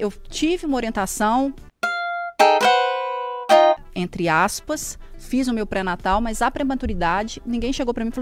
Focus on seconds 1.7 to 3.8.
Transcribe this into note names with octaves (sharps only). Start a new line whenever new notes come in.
F5
D#4 G#4 A4 G5
B4 C5 F#5
D#4 F4 D#5 G5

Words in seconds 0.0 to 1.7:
Eu tive uma orientação,